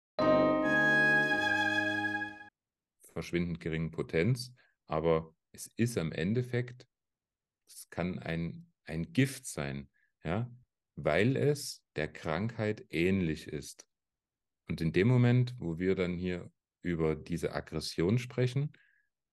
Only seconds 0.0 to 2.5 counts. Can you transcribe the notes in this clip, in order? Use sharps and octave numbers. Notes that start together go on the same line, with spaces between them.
G1 C4 D#4 D#5
D2 G#5
G#2